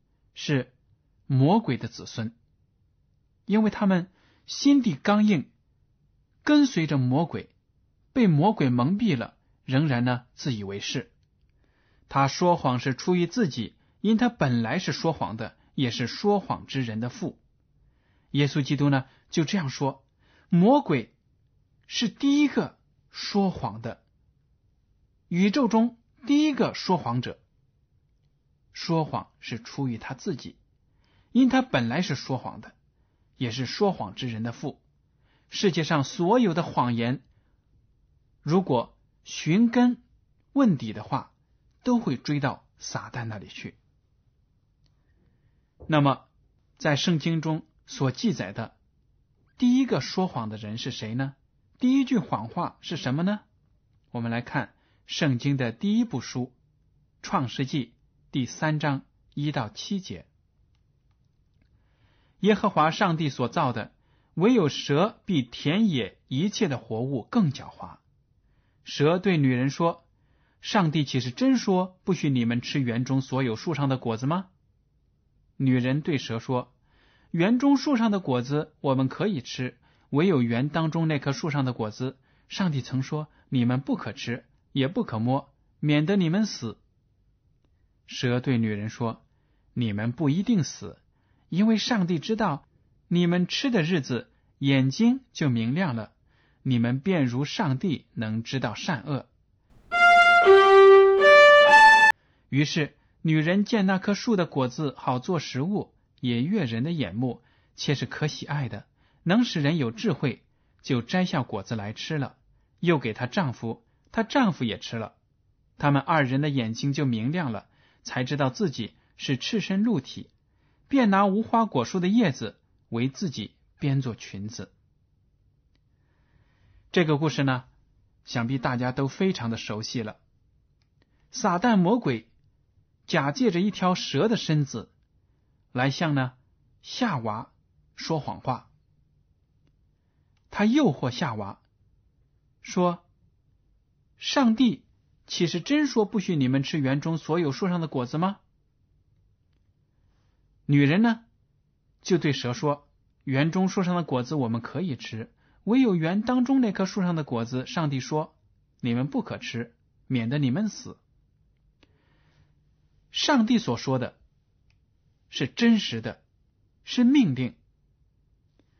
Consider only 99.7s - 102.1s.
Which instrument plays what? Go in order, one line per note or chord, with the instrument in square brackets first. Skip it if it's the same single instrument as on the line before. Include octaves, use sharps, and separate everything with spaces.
[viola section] F5
G4
D5
A5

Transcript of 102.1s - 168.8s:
于是女人见那棵树的果子好做食物，也悦人的眼目。且是可喜爱的，能使人有智慧，就摘下果子来吃了，又给她丈夫，她丈夫也吃了，他们二人的眼睛就明亮了，才知道自己是赤身露体，便拿无花果树的叶子为自己编做裙子。这个故事呢，想必大家都非常的熟悉了。撒旦魔鬼假借着一条蛇的身子，来向呢夏娃。说谎话，他诱惑夏娃说：“上帝岂是真说不许你们吃园中所有树上的果子吗？”女人呢，就对蛇说：“园中树上的果子我们可以吃，唯有园当中那棵树上的果子，上帝说你们不可吃，免得你们死。”上帝所说的是真实的，是命令。